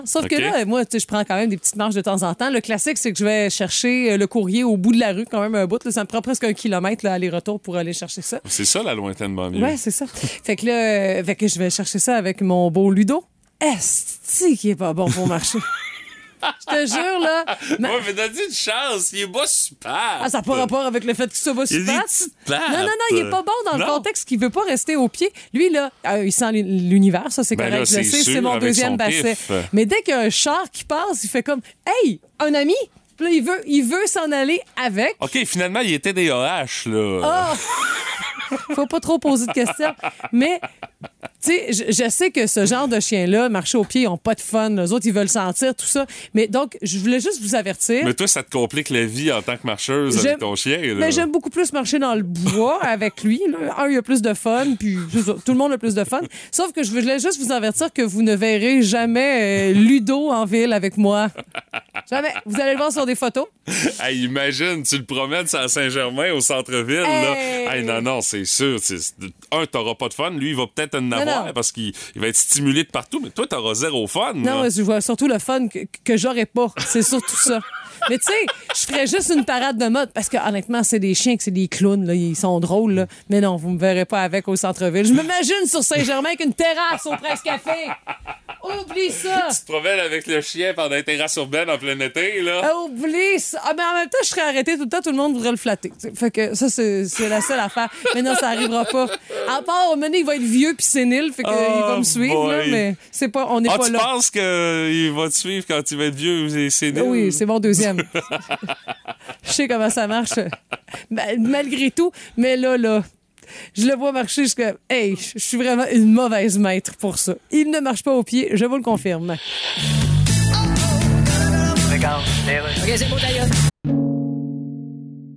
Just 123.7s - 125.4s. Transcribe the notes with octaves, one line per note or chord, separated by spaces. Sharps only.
D3 A#3 C#4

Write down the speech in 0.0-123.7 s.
Sauf que là, moi, tu sais, je prends quand même des petites marches de temps en temps. Le classique, c'est que je vais chercher euh, le courrier au bout de la rue, quand même un bout. là. ça me prend presque un kilomètre, là, aller-retour pour aller chercher ça. C'est ça, la lointaine banlieue. Ouais, c'est ça. fait que là, euh, fait que je vais chercher ça avec mon beau Ludo. Est-ce qui est pas bon pour marcher? Je te jure, là. ma- Ouais, mais t'as dit une chance, il est pas super. Ah, ça n'a pas rapport avec le fait qu'il soit pas Il y a super. pattes. Non, non, non, il est pas bon dans le contexte qu'il veut pas rester au pied. Lui, là, euh, il sent l'univers, ça, c'est Ben correct. là, je sais, c'est mon deuxième basset. pif. Mais dès qu'il y a un char qui passe, il fait comme Hey, un ami! Là, il veut, il veut s'en aller avec. OK, finalement, il était des OH, là. Ah! Faut pas trop poser de questions. Mais, tu sais, je, je sais que ce genre de chiens-là, marcher au pied, ils ont pas de fun. Les autres, ils veulent sentir, tout ça. Mais donc, je voulais juste vous avertir. Mais toi, ça te complique la vie en tant que marcheuse J'aime- avec ton chien, là. Mais j'aime beaucoup plus marcher dans le bois avec lui. là. Un, il a plus de fun, puis tout le monde a plus de fun. Sauf que je voulais juste vous avertir que vous ne verrez jamais euh, Ludo en ville avec moi. Jamais. Vous allez le voir sur des photos. Hey, imagine, tu le promènes à Saint-Germain, au centre-ville, Hey! là. Hey, non, non, c'est sûr. Un, t'auras pas de fun. Lui, il va peut-être en avoir non. parce qu'il il va être stimulé de partout, mais toi, t'auras zéro fun. Non, je vois surtout le fun que, que j'aurais pas. C'est surtout ça. Mais tu sais, je ferais juste une parade de mode parce que honnêtement, c'est des chiens, que c'est des clowns, là. Ils sont drôles, là. Mais non, vous me verrez pas avec au centre-ville. Je m'imagine sur Saint-Germain avec une terrasse au Presse Café. Oublie ça. Tu te promènes avec le chien pendant les terrasses urbaines en plein été, là. Ah, Oublie ça. Ah, mais en même temps, je serais arrêtée tout le temps, tout le monde voudrait le flatter. T'sais, Fait que ça, c'est c'est la seule affaire. Mais non, ça arrivera pas. À part, au moment il va être vieux puis sénile, fait qu'il Oh, va me suivre, là, mais c'est pas, on n'est Ah, pas tu là. penses qu'il va te suivre quand il va être vieux et nul? Oui, c'est mon deuxième. Je sais comment ça marche. Ma- Malgré tout, mais là, là, je le vois marcher jusqu'à. Hey, je suis vraiment une mauvaise maître pour ça. Il ne marche pas au pied, je vous le confirme. OK, c'est d'ailleurs.